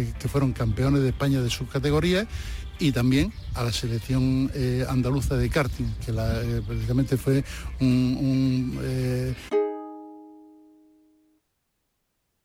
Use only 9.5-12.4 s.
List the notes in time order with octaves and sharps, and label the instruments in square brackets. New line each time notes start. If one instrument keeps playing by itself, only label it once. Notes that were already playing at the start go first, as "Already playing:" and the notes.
[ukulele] D#4 G#4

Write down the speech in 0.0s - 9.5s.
que fueron campeones de España de sus categorías y también a la selección eh, andaluza de karting, que la, eh, prácticamente fue eh,